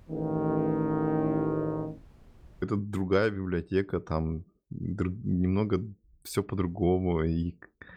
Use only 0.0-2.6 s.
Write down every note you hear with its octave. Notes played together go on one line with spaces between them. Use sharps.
A1 D#3